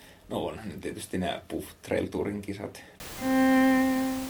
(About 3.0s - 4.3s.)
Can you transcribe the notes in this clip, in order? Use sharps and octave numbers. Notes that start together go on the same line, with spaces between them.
C4